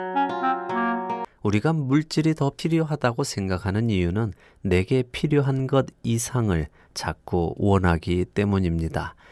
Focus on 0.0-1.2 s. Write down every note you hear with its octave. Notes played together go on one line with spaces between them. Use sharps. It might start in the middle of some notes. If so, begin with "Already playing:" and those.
Already playing: F#3
C#4
F4
C4
F#3 A#3
A#3